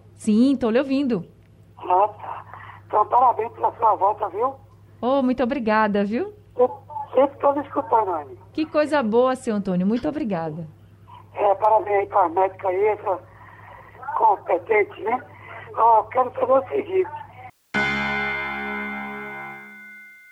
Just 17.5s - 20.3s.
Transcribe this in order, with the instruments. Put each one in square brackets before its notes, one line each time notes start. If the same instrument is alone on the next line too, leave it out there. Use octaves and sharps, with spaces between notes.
[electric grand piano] C#2 G#3 [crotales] F#6 C7